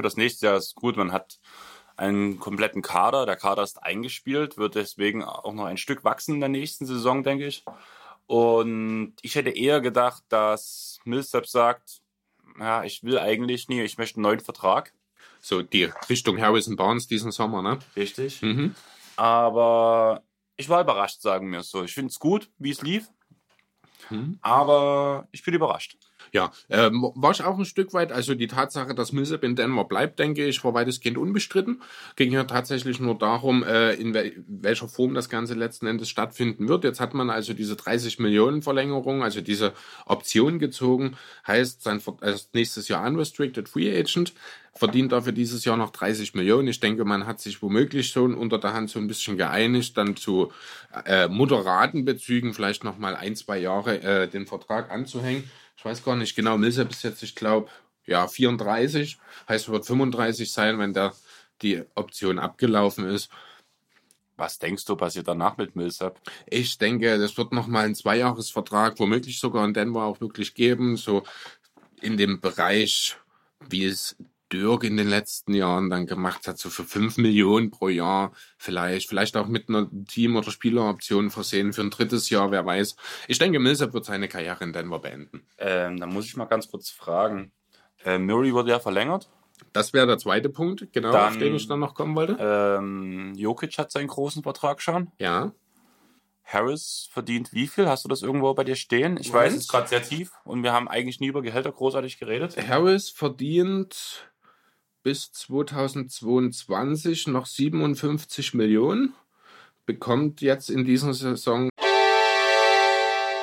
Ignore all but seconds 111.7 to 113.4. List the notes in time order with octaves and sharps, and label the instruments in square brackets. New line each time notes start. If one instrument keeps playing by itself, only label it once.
[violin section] G4 A4 C#5 E5